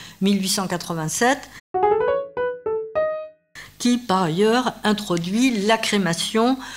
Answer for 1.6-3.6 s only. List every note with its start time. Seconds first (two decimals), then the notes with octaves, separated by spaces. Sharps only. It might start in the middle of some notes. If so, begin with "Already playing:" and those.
1.74 F#4
1.83 G#4
1.91 A4
2.00 B4
2.08 C#5
2.37 B4
2.66 A4
2.95 D#5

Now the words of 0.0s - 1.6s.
1887